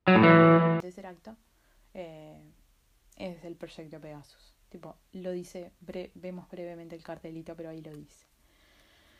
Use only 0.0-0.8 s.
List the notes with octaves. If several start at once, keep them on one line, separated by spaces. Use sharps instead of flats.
F#3
A2
E3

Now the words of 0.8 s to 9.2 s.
tercer acto eh, es el proyecto Pegasus. Tipo, lo dice, vemos brevemente el cartelito, pero ahí lo dice.